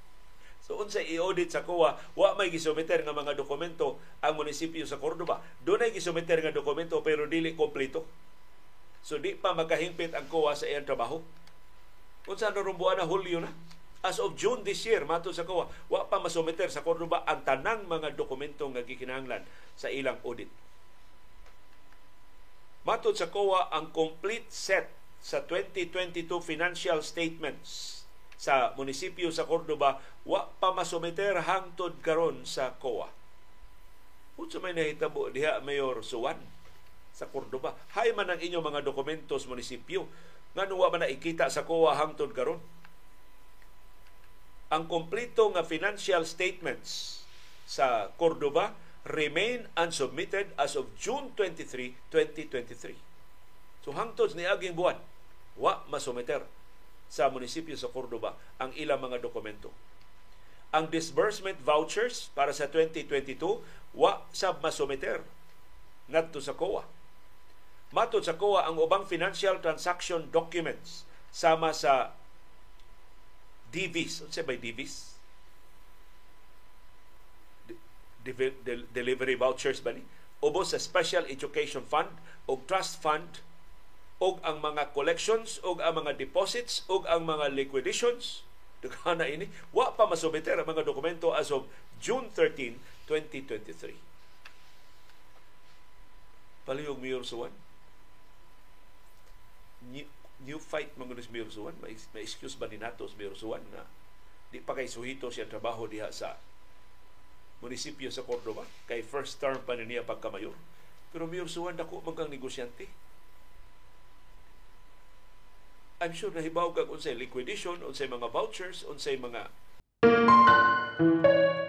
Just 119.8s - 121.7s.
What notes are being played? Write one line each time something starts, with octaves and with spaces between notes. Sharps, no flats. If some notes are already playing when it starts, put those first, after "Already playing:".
A#3
C6
F#6
E3
C#5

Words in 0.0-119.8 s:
So unsa i-audit sa COA, wa may gisumiter nga mga dokumento ang munisipyo sa Cordoba. Doon ay gisumiter nga dokumento pero dili kompleto. So di pa magkahingpit ang COA sa iyang trabaho. Unsa na rumbuan na Hulyo na? As of June this year, mato sa COA, wa pa masumiter sa Cordoba ang tanang mga dokumento nga gikinahanglan sa ilang audit. Matod sa COA, ang complete set sa 2022 financial statements sa munisipyo sa Cordoba wa pa masumiter hangtod karon sa COA. Unsa may nahitabo diha Mayor Suwan sa Cordoba. Hay man ang inyong mga dokumentos munisipyo ngano wa man nakikita sa COA hangtod karon. Ang kompleto nga financial statements sa Cordoba remain unsubmitted as of June 23, 2023. So hangtod ni aging buwan, wa masumiter sa munisipyo sa Cordoba ang ilang mga dokumento. Ang disbursement vouchers para sa 2022 wa sab masumiter ngadto sa COA. Matod sa COA ang ubang financial transaction documents sama sa DVs, unsa by DVs? De- de- delivery vouchers ba ni? Ubo sa Special Education Fund o Trust Fund og ang mga collections og ang mga deposits og ang mga liquidations na ini wa pa masubiter ang mga dokumento as of June 13, 2023. Palihog Mayor Suwan. New, new fight mga ni Mayor Suwan. May, may excuse ba ni nato Mayor Suwan na di pa kay suhito siya trabaho diha sa munisipyo sa Cordoba kay first term pa niya pagkamayor. Pero Mayor Suwan dako man negosyante I'm sure nahibaw kag unsay liquidation, unsay mga vouchers, unsay mga